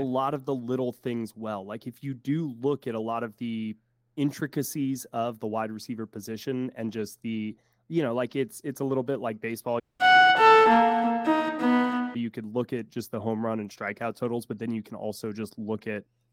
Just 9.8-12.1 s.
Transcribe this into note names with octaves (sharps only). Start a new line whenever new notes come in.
F#5
A4
A#3
D#4
B3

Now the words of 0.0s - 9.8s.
a lot of the little things well. Like if you do look at a lot of the intricacies of the wide receiver position and just the you know, like it's it's a little bit like baseball.